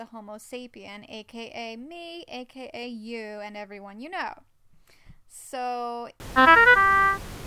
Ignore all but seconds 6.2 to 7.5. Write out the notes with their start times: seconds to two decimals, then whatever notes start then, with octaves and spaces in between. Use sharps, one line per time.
6.36 C4
6.46 E4
6.56 A#4
6.66 B4
6.76 G4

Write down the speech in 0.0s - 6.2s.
the Homo sapien, aka me, aka you, and everyone you know. So,